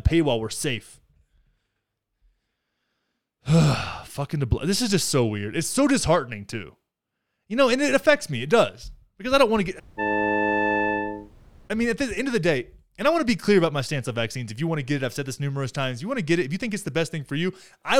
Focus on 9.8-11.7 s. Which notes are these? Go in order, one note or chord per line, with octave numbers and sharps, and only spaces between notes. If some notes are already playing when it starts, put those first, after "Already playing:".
G#2 A5